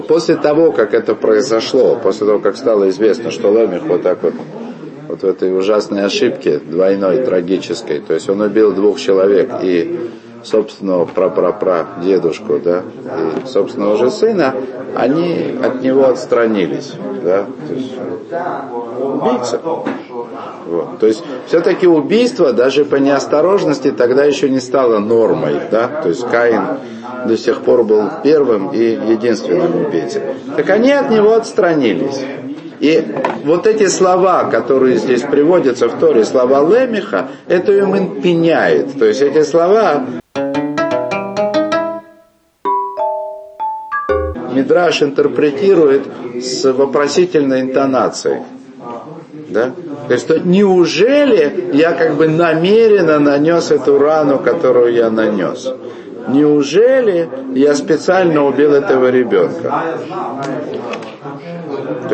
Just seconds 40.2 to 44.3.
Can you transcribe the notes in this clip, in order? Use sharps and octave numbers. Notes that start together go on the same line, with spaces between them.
C#3
D3
E4
B2
G3
G#3
D#4
E4
G4 B5
D#5 E5 A5
A5
D6 G#6
D#2 G4 G#4 C5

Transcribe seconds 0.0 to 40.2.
после того, как это произошло, после того, как стало известно, что Лемех вот так вот вот в этой ужасной ошибке, двойной, трагической, то есть он убил двух человек и собственного прапрапра дедушку, да, и собственного же сына, они от него отстранились, да, то есть убийца. Вот. То есть все-таки убийство даже по неосторожности тогда еще не стало нормой, да, то есть Каин до сих пор был первым и единственным убийцей. Так они от него отстранились. И вот эти слова, которые здесь приводятся в Торе, слова Лемиха, это им пеняет. То есть эти слова